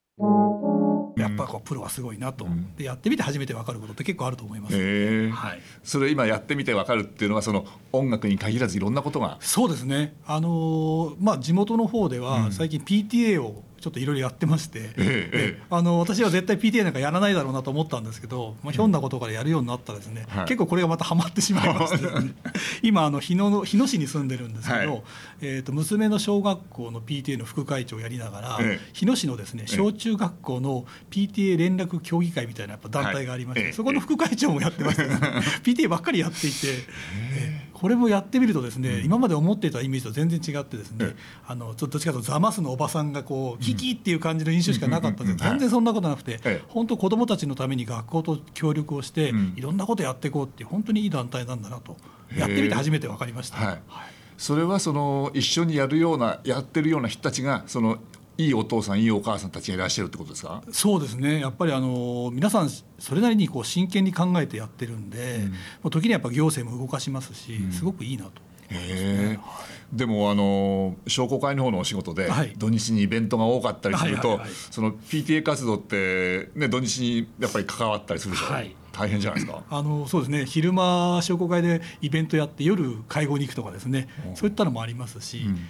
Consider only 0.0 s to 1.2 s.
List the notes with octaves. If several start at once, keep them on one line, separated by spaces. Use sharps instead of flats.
A2 G3 G#3
F3 G#3 C#4 D4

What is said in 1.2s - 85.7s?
やっぱこうプロはすごいなと、でやってみて初めて分かることって結構あると思います、はい。それ今やってみてわかるっていうのはその音楽に限らずいろんなことが。そうですね、あのーまあ、地元の方では最近 PTA をちょっといろいろやってまして、ええであの私は絶対 PTA なんかやらないだろうなと思ったんですけど、まあ、ひょんなことからやるようになったらですね、はい。結構これがまたハマってしまいましてね今あの日野の日野市に住んでるんですけど、はい。えー、と娘の小学校の PTA の副会長をやりながら、ええ。日野市のですね小中学校の PTA 連絡協議会みたいなやっぱ団体がありまして、はいええ。そこの副会長もやってまして、ね、PTA ばっかりやっていて。ええこれもやってみるとですね、今まで思っていたイメージと全然違ってですね、ええ。あのちょっとどっちかというとざますのおばさんがこうキキっていう感じの印象しかなかったんですけど、うん全然そんなことなくて、ええ。本当子どもたちのために学校と協力をして、うん。いろんなことやっていこうっていう本当にいい団体なんだなとやってみて初めて分かりました。はい、それはその一緒にやるようなやってるような人たちがそのいいお父さんいいお母さんたちがいらっしゃるってことですか？そうですね。やっぱりあの皆さんそれなりにこう真剣に考えてやってるんで、もう時にはやっぱ行政も動かしますし、すごくいいなと。へえ。でもあの商工会の方のお仕事ではい。土日にイベントが多かったりすると、はいはいはいその PTA 活動って、ね、土日にやっぱり関わったりするでしょ、はい。大変じゃないですか。あのそうですね。昼間商工会でイベントやって夜会合に行くとかですね、そういったのもありますし、